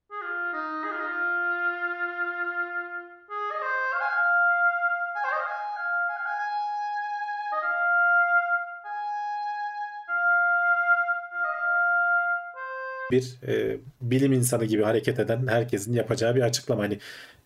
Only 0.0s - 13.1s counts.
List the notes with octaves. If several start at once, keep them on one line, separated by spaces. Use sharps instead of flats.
G#4
F4
D#4
G#4
F4
D#4
F4
G#4
D#5
C5
F5
G#5
F5
G#5
C5
D#5
F5
G#5
F5
G#5
F5
G#5
G#5
D#5
F5
G#5
F5
F5
D#5
F5
C5